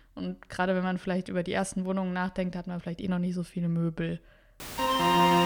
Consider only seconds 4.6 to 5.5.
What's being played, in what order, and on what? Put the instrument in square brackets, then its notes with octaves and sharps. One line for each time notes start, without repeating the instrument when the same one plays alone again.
[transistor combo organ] C4 [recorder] A#5
[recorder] C6
[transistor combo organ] F3 [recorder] A#5
[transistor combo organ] C4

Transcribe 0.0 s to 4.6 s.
Und gerade wenn man vielleicht über die ersten Wohnungen nachdenkt, hat man vielleicht eh noch nicht so viele Möbel.